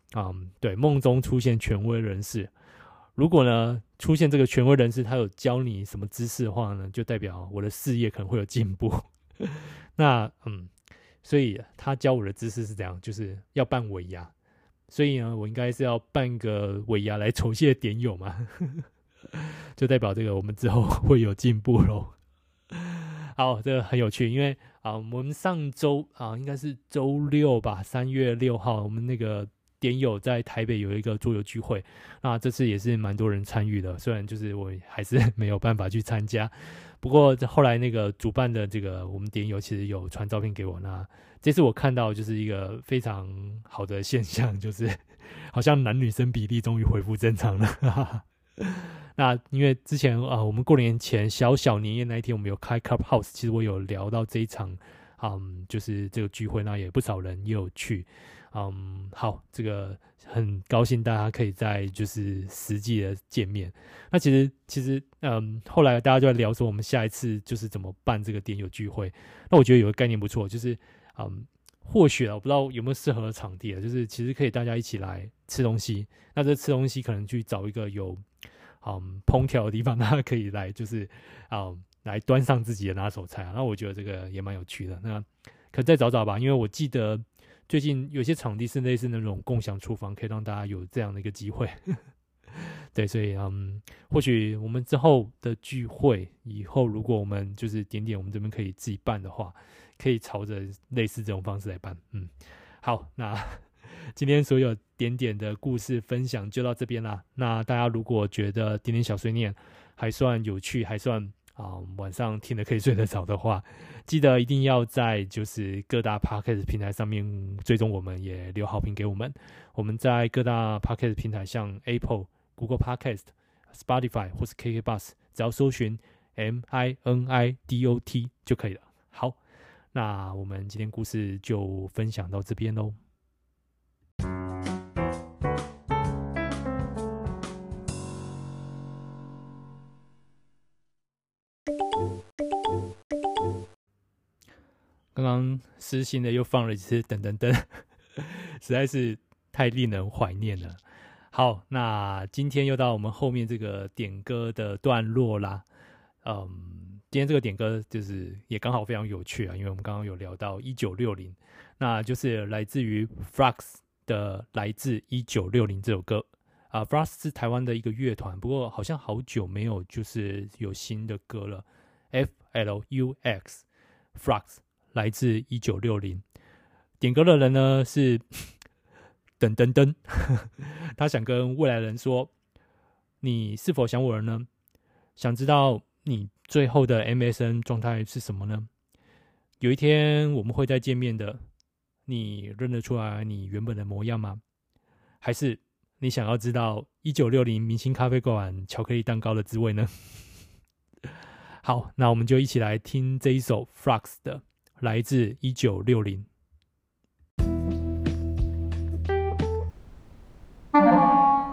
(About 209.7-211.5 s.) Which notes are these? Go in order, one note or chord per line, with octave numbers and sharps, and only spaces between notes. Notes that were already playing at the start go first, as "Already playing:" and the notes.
D4
G3
A#3
F3
C#4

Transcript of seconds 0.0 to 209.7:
嗯，对，梦中出现权威人士。如果呢出现这个权威人士，他有教你什么知识的话呢，就代表我的事业可能会有进步。那嗯，所以他教我的知识是这样，就是要办尾牙。所以呢，我应该是要办个尾牙来酬谢点友嘛，就代表这个我们之后会有进步喽。好，这个很有趣，因为啊，我们上周啊，应该是周六吧，三月六号，我们那个点友在台北有一个桌游聚会，那这次也是蛮多人参与的。虽然就是我还是没有办法去参加，不过后来那个主办的这个我们点友其实有传照片给我。那这次我看到就是一个非常好的现象，就是好像男女生比例终于恢复正常了。那因为之前啊，我们过年前小小年夜那一天，我们有开 Clubhouse，其实我有聊到这一场，嗯，就是这个聚会，那也不少人也有去。嗯，好，这个很高兴大家可以在就是实际的见面。那其实其实嗯，后来大家就在聊说，我们下一次就是怎么办这个点友聚会。那我觉得有个概念不错，就是嗯，或许啊，我不知道有没有适合的场地啊，就是其实可以大家一起来吃东西。那这吃东西可能去找一个有嗯烹调的地方，大家可以来就是嗯来端上自己的拿手菜啊。那我觉得这个也蛮有趣的。那可再找找吧，因为我记得。最近有些场地是类似那种共享厨房，可以让大家有这样的一个机会。对，所以嗯，或许我们之后的聚会，以后如果我们就是点点，我们这边可以自己办的话，可以朝着类似这种方式来办。嗯，好，那今天所有点点的故事分享就到这边啦。那大家如果觉得点点小碎念还算有趣，还算。啊、晚上听得可以睡得着的话，记得一定要在就是各大 Podcast 平台上面追踪我们，也留好评给我们。我们在各大 Podcast 平台，像 Apple、Google Podcast、Spotify 或是 KK Bus，只要搜寻 M I N I D O T 就可以了。好，那我们今天故事就分享到这边喽。刚刚私心的又放了一次噔噔噔，实在是太令人怀念了。好，那今天又到我们后面这个点歌的段落啦。嗯，今天这个点歌就是也刚好非常有趣啊，因为我们刚刚有聊到一九六零，那就是来自于 Flux 的《来自一九六零》这首歌 啊。Flux 是台湾的一个乐团，不过好像好久没有就是有新的歌了。F L U X Flux。来自一九六零，点歌的人呢是噔噔噔，他想跟未来人说：“你是否想我了呢？想知道你最后的 MSN 状态是什么呢？有一天我们会再见面的，你认得出来你原本的模样吗？还是你想要知道一九六零明星咖啡馆巧克力蛋糕的滋味呢？” 好，那我们就一起来听这一首 Flux 的。来自一九六零。